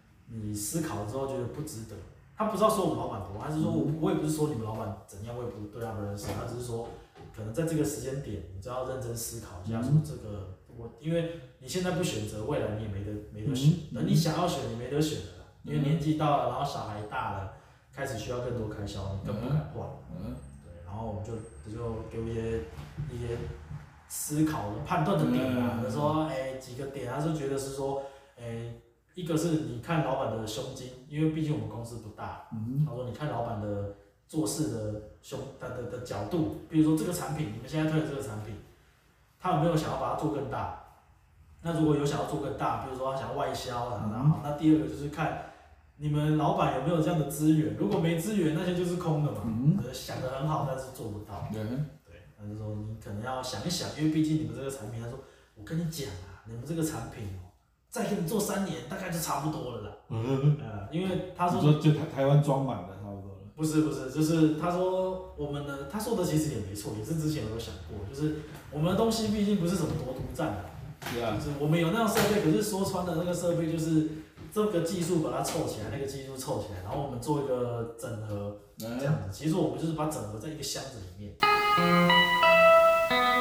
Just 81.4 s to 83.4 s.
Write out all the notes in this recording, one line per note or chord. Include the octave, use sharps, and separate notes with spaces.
G#4
F3
B5
E5
B3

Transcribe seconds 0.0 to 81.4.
你思考了之后觉得不值得。”他不知道说我们老板多，还是说我我也不是说你们老板怎样，我也不对他不认识。他只是说，可能在这个时间点，你就要认真思考一下，说这个我，因为你现在不选择，未来你也没得没得选。等你想要选，你没得选了，因为年纪到了，然后小孩大了，开始需要更多开销，你更不敢换。嗯，对，然后我们就就给我一些一些思考的判断的点啊，比如说哎几个点，他是觉得是说哎。一个是你看老板的胸襟，因为毕竟我们公司不大。嗯。他说你看老板的做事的胸的的的角度，比如说这个产品，你们现在推的这个产品，他有没有想要把它做更大？那如果有想要做更大，比如说他想要外销啊，然后好，那第二个就是看你们老板有没有这样的资源。如果没资源，那些就是空的嘛。嗯。想的很好，但是做不到。嗯。对，他就说你可能要想一想，因为毕竟你们这个产品，他说我跟你讲啊，你们这个产品。再给你做三年，大概就差不多了啦。嗯，呃，因为他说，说就台台湾装满了差不多了。不是不是，就是他说我们的，他说的其实也没错，也是之前有想过，就是我们的东西毕竟不是什么夺独占的。对啊。就是我们有那样设备，可是说穿了那个设备就是这个技术把它凑起来，那个技术凑起来，然后我们做一个整合，这样子。其实我们就是把整合在一个箱子里面。